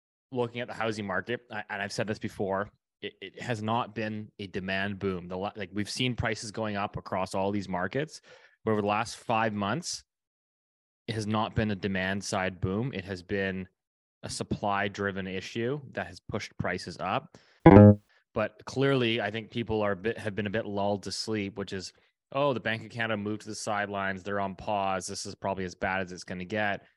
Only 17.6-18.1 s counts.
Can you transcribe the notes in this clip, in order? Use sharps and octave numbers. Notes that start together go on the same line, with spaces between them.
E3
G2
G#2